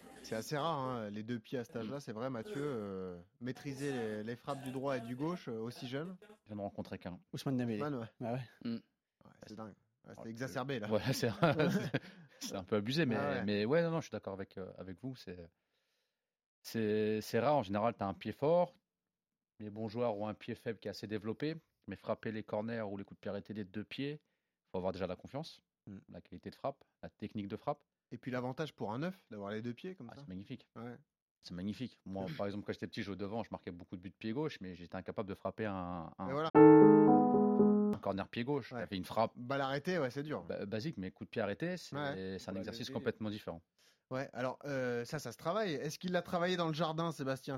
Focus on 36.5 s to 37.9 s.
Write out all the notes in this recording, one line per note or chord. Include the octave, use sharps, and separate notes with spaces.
D#3 A4
G#3
B3
G#3
G#3